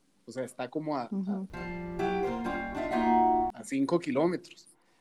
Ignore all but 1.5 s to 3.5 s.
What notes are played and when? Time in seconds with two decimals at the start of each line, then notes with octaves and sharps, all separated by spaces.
1.53 F3 G3
1.99 F#3 E4 G4
2.23 A#3 F4 A#4 C5
2.44 D#2 G3 C#4 F4
2.75 D4 D#4 F4 E5
2.91 A#3 D#4 F4 F#4 E5 F#5